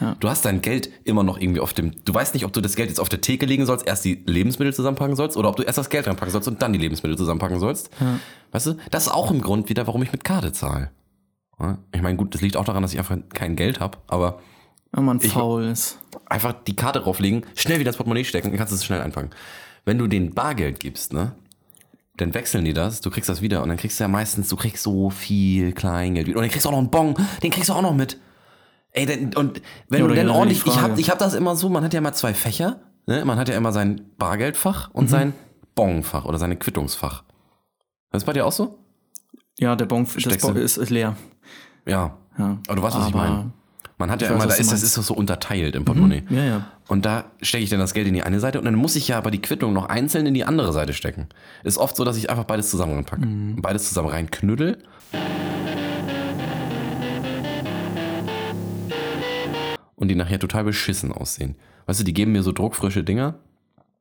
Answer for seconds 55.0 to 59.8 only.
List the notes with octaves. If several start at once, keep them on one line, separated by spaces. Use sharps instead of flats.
G2 D3 F3 D#4
D#4
D4
C#4
E2 C3 D#3 C4
A#3
B3
C4
D4
G#2 F3 D#4
E4
A4
F2 D3 F3 A#4
B4
A#4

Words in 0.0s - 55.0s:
Du hast dein Geld immer noch irgendwie auf dem, du weißt nicht, ob du das Geld jetzt auf der Theke legen sollst, erst die Lebensmittel zusammenpacken sollst, oder ob du erst das Geld reinpacken sollst und dann die Lebensmittel zusammenpacken sollst. Weißt du, das ist auch ein Grund wieder, warum ich mit Karte zahle. Ja, Ich meine, gut, das liegt auch daran, dass ich einfach kein Geld habe, aber wenn man faul ist. einfach die Karte drauflegen, schnell wieder ins Portemonnaie stecken, dann kannst du es schnell einpacken. Wenn du den Bargeld gibst, ne, dann wechseln die das, du kriegst das wieder und dann kriegst du ja meistens, du kriegst so viel Kleingeld wieder. Und dann kriegst du auch noch einen Bon, den kriegst du auch noch mit. Ey, denn, und wenn Ja, du dann die ordentlich, ich hab, ich hab das immer so, man hat ja immer zwei Fächer, ne, man hat ja immer sein Bargeldfach Mhm. und sein Bonfach oder sein Quittungsfach. Das ist bei dir auch so? Ja, der Bon, das bon ist, ist leer. Ja. Ja. Aber du weißt, was ich Aber- meine. Man hat ja Ich weiß, immer, da ist, das. Mhm. ist doch so unterteilt im Portemonnaie. Ja, ja. Und da stecke ich dann das Geld in die eine Seite und dann muss ich ja aber die Quittung noch einzeln in die andere Seite stecken. Ist oft so, dass ich einfach beides zusammen reinpacke. Mhm. Beides zusammen reinknüddel